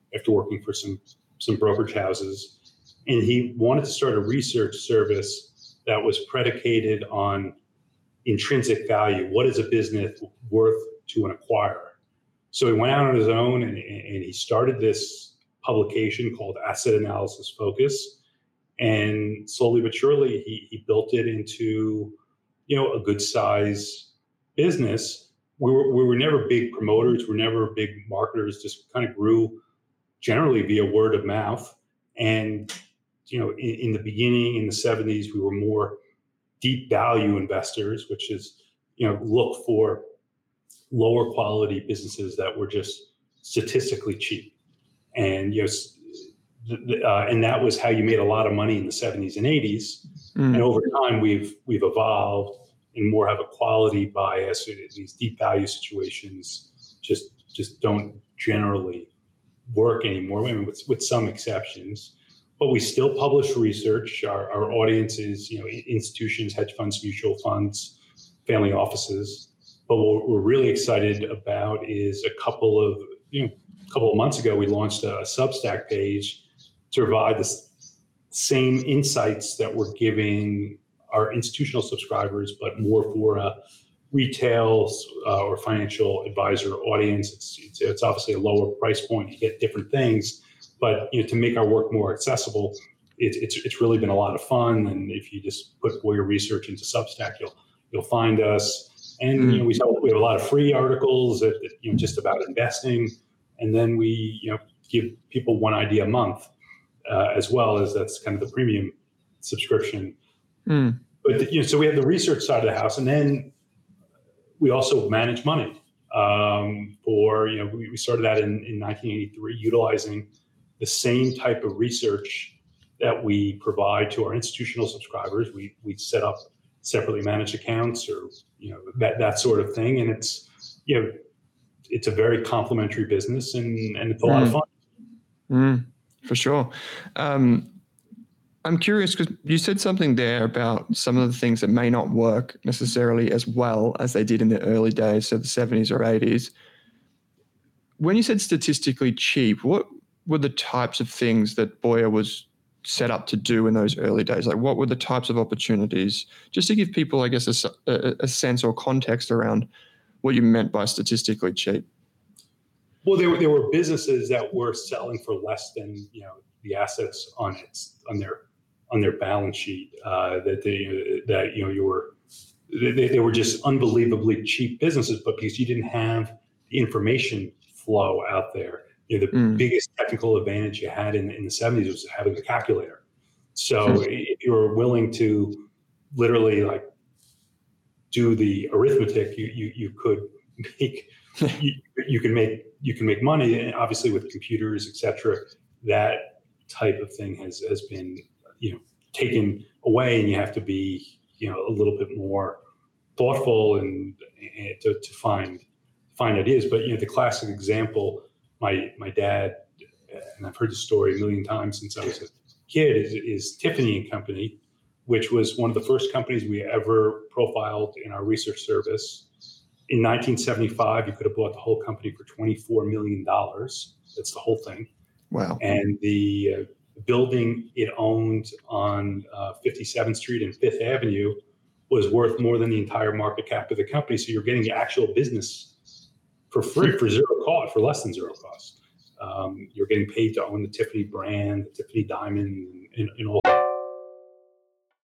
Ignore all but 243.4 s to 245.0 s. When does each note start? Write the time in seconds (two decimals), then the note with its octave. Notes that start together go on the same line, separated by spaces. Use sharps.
243.45 F#4 C5 D5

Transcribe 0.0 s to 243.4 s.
after working for some some brokerage houses, and he wanted to start a research service that was predicated on intrinsic value. What is a business worth to an acquirer? So he went out on his own and, and he started this publication called Asset Analysis Focus. And slowly but surely, he, he built it into, you know, a good size business. We were, we were never big promoters. we are never big marketers. Just kind of grew generally via word of mouth. And you know, in, in the beginning in the 70s, we were more deep value investors, which is, you know, look for lower quality businesses that were just statistically cheap. And, you know, uh, and that was how you made a lot of money in the 70s and 80s. Mm. And over time, we've we've evolved and more have a quality bias. These deep value situations just just don't generally work anymore, I mean, with, with some exceptions but we still publish research. Our, our audience is, you know, institutions, hedge funds, mutual funds, family offices. But what we're really excited about is a couple of, you know, a couple of months ago, we launched a Substack page to provide the same insights that we're giving our institutional subscribers, but more for a retail uh, or financial advisor audience. It's, it's, it's obviously a lower price point. You get different things but you know, to make our work more accessible, it, it's it's really been a lot of fun. And if you just put Boyar Research into Substack, you'll you'll find us. And mm-hmm. you know, we, we have a lot of free articles that, that, you know just about investing, and then we you know give people one idea a month, uh, as well as that's kind of the premium subscription. Mm. But you know, so we have the research side of the house, and then we also manage money. Um, for you know, we, we started that in, in 1983, utilizing the same type of research that we provide to our institutional subscribers. We we set up separately managed accounts or you know that that sort of thing, and it's you know it's a very complementary business and and it's a mm. lot of mm. fun. Mm, for sure. Um, I'm curious because you said something there about some of the things that may not work necessarily as well as they did in the early days, so the 70s or 80s. When you said statistically cheap, what were the types of things that Boyar was set up to do in those early days? Like, what were the types of opportunities? Just to give people, I guess, a, a, a sense or context around what you meant by statistically cheap. Well, there were there were businesses that were selling for less than you know the assets on its on their on their balance sheet. Uh, that they that you know you were they, they were just unbelievably cheap businesses, but because you didn't have the information flow out there you know, the mm. biggest technical advantage you had in, in the 70s was having a calculator. So mm. if you were willing to literally like do the arithmetic, you you, you could make you, you can make you can make money. And obviously with computers, etc., that type of thing has has been you know taken away, and you have to be you know a little bit more thoughtful and, and to, to find find ideas. But you know the classic example my my dad, and I've heard the story a million times since I was a kid, is, is Tiffany and Company, which was one of the first companies we ever profiled in our research service. In 1975, you could have bought the whole company for 24 million dollars. That's the whole thing. Wow! And the uh, building it owned on uh, 57th Street and Fifth Avenue was worth more than the entire market cap of the company. So you're getting the actual business for free, for zero cost, for less than zero cost. Um, you're getting paid to own the Tiffany brand, the Tiffany diamond, and, and, all